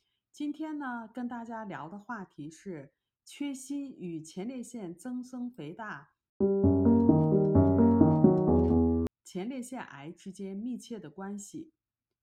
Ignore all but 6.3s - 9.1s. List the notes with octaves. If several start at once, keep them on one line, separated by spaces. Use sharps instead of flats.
G3
F#2
A#3
D#3
G3
F#2
A#3
D#3
F#3
E2
E2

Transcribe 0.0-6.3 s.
今天呢，跟大家聊的话题是缺锌与前列腺增生肥大、